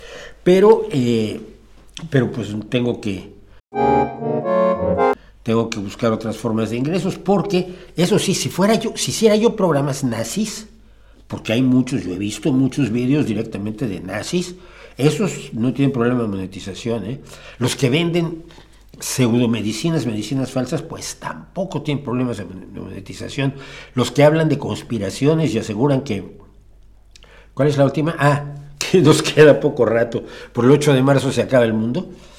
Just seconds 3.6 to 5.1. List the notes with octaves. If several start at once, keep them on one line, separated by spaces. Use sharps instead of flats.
D2 C3 A#3 C#4 G#4 G5
B2 D3 A#3
F#3 A3 F4 C#5
F2 G#2 F#3
C4 G#4 A#4 C5 F5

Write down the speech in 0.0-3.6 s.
pero, eh, pero pues tengo que,